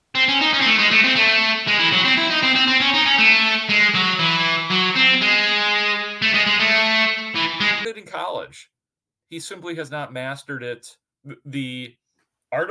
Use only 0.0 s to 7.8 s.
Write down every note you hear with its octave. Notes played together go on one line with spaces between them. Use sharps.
C4
C#4
D#4
C#4
C4
A3
G#3
A3
C4
A3
G#3
E3
F#3
C4
E4
D#4
C4
C4
C4
C#4
D#4
C#4
A3
G#3
F#3
E3
F#3
C4
G#3
A3
G#3
G#3
A3
E3
G#3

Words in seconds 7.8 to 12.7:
it in college. He simply has not mastered it, the art